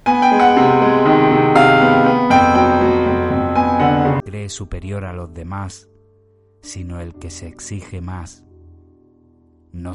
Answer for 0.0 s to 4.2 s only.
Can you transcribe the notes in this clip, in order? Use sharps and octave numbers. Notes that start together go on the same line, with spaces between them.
B3 G#5
G5
G#3
F#5
C3
G#3
D#3
C3
C3 F5
B3
B3
F2 G5
F#3 G5
F#3
F2
F2
B3 G#5
D3 F#5
C#3